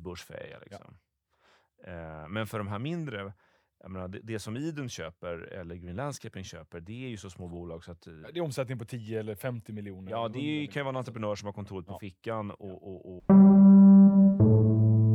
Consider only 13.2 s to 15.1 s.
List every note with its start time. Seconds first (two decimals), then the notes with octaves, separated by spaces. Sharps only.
13.30 G3
14.40 A2